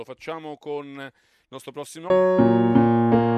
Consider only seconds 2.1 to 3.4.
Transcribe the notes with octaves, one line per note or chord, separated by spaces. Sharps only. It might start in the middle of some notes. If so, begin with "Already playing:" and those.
Already playing: F#3 C#5
A#2
A#2
A#3